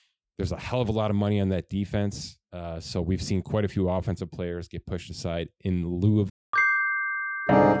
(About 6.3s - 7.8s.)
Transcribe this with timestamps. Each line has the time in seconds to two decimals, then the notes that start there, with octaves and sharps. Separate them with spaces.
6.53 D6 G6 C7
7.49 C2 G#2 D3 D#4 G#4 D5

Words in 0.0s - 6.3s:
There's a hell of a lot of money on that defense. Uh, so we've seen quite a few offensive players get pushed aside in lieu of